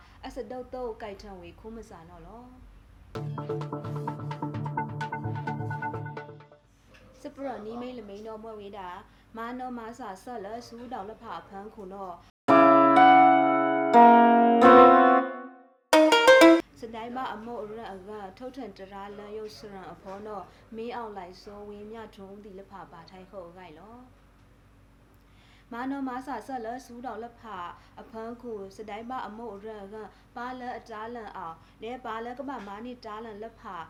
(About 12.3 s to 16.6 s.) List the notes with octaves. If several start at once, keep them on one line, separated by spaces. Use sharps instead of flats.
C#3 E4 D6
F#5
A#3
B3 C4 F4 F#4
D#4
A#4
C5
E4